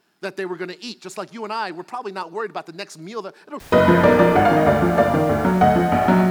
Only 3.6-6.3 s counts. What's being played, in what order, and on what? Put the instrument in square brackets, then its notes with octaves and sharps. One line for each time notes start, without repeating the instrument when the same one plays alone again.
[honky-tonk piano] F#1 B4 D#5
F3
B1 A#4 D5
F3 A#4 D5
G#1 F#5
F5
D#3
D#5
D2 D5 F5
F3
F#1 D5 F5
D#3
D2
F#3
D2 D#5 F#5
F3
A#1
F#3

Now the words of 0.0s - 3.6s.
that they were going to eat. Just like you and I, we're probably not worried about the next meal that it'll